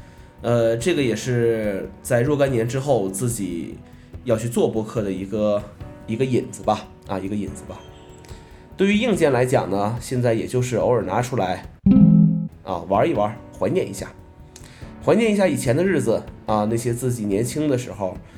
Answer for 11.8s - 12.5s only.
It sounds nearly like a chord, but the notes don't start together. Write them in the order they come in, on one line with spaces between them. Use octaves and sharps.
G3 C4 G#3 E3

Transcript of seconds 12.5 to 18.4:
啊玩一玩，怀念一下，怀念一下以前的日子啊，那些自己年轻的时候。